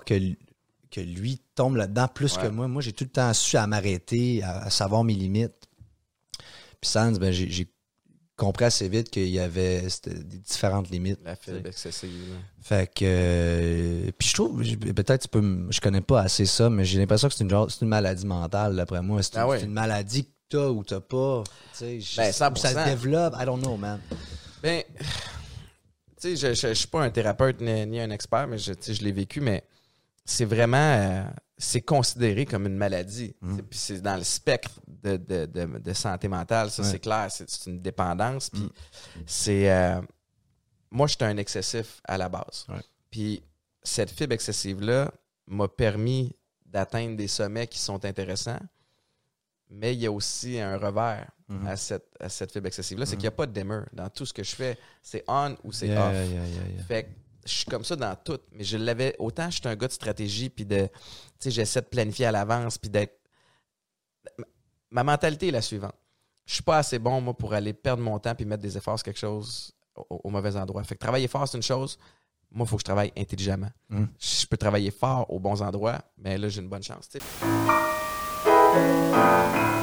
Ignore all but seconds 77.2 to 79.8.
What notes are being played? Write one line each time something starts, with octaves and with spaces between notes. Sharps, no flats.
A1
D#5 A#5 D6
E4 G#4 A4 B4 D#5 G5
E3 C#4
F2 A#2 A3 B4 G5 D#6
D2 A2 D#7